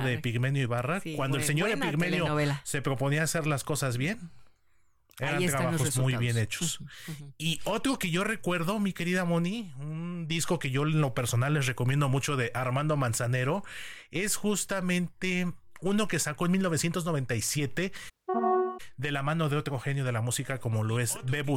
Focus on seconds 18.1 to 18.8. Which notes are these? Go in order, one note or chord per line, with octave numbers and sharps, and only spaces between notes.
F#4
A#3
F#4